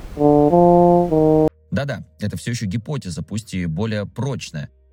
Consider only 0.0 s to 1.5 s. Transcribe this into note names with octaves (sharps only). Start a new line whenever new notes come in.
D3
F3
D#3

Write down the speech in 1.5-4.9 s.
Да-да, это все еще гипотеза, пусть и более прочная.